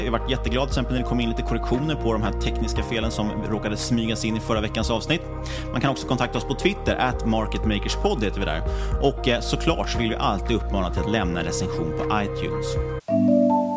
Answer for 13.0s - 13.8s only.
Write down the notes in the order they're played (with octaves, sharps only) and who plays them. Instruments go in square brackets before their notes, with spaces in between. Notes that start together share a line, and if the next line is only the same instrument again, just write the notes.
[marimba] A2 G3 B3 D4 E5
D5
A5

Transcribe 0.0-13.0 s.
Vi har varit jätteglada till exempel när det kom in lite korrektioner på de här tekniska felen som råkade smygas in i förra veckans avsnitt. Man kan också kontakta oss på Twitter, at marketmakerspod heter vi där. Och eh, såklart så vill vi alltid uppmana till att lämna en recension på iTunes.